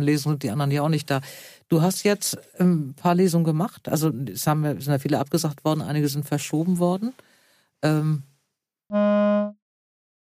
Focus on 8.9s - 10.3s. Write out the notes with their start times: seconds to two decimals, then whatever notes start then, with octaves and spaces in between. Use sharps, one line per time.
8.92 G#3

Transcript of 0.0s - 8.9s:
lesen die anderen ja auch nicht da. Du hast jetzt ähm, ein paar Lesungen gemacht, also es haben, sind ja viele abgesagt worden, einige sind verschoben worden. Ähm,